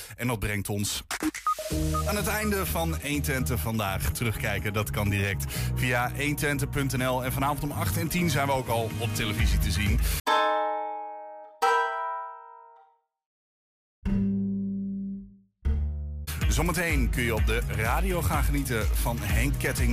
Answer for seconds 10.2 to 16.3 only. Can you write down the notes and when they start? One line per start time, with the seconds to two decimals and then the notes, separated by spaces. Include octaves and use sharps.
10.26 D#4 A4 G#5 C6
11.62 A#4 E5 G5 B5
14.05 G#1 G3
15.65 D2 A3